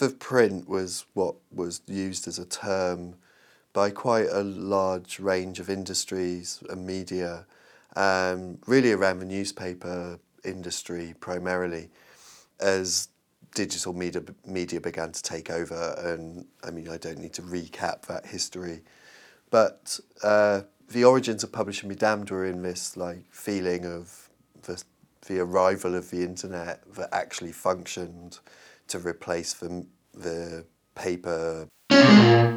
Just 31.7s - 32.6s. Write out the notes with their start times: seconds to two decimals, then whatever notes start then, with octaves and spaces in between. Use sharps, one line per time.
31.91 C#4
32.00 C3
32.08 G#3
32.17 A#2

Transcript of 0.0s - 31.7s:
of print was what was used as a term by quite a large range of industries and media, um, really around the newspaper industry primarily, as digital media media began to take over. And I mean, I don't need to recap that history, but uh, the origins of publishing be damned were in this like feeling of the the arrival of the internet that actually functioned to replace the the paper